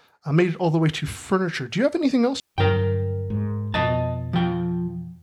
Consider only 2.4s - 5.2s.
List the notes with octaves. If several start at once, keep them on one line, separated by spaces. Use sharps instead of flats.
G2 D3 F#3 A#4 G5
G#2
F2 B2 D#5 A5
F3 G5